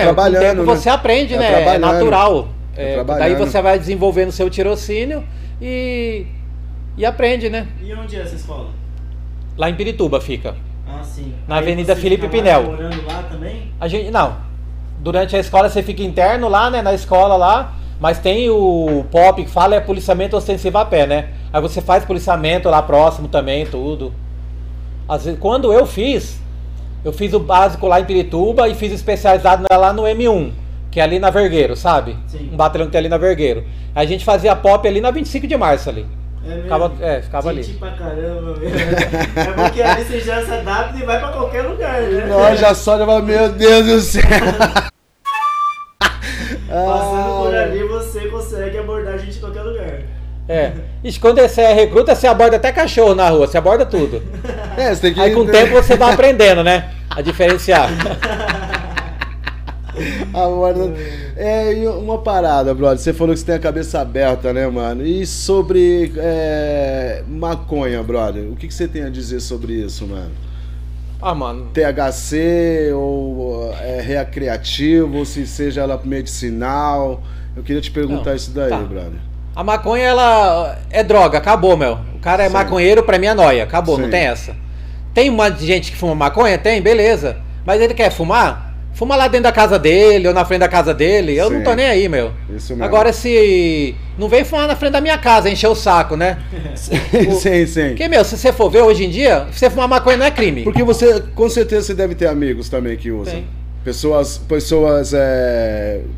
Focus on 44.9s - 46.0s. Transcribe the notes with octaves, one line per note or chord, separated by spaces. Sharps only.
C#6
A5
D6